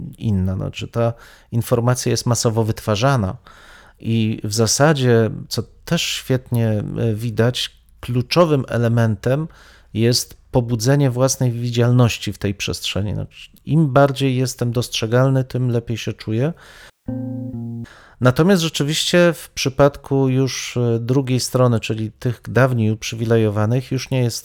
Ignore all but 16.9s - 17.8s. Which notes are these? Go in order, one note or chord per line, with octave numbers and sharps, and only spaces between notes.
A#2 C4
A#2